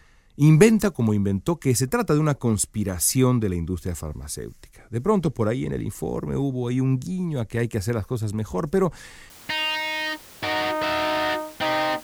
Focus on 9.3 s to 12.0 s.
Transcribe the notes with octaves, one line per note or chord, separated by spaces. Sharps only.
D#4
D#4 F#4 A#4
F#4 E5
C4 D#4 G4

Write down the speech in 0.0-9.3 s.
inventa como inventó que se trata de una conspiración de la industria farmacéutica. De pronto por ahí en el informe hubo ahí un guiño a que hay que hacer las cosas mejor, pero